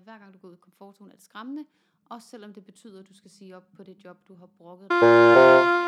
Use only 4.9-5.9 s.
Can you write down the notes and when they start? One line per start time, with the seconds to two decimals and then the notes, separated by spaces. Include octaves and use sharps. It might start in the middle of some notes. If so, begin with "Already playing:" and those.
Already playing: F4
5.02 A#2
5.35 C3